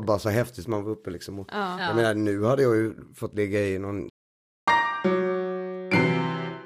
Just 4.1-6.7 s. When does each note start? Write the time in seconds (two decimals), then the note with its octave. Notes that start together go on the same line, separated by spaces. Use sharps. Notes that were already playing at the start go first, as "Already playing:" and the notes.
4.68 A#5 D6 G6 A#6 C7
5.04 F#3
5.91 C3 E3 F#3 C7 D7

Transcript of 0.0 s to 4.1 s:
bara så häftigt, man var uppe liksom. Och, Jag menar nu hade jag ju fått ligga i någon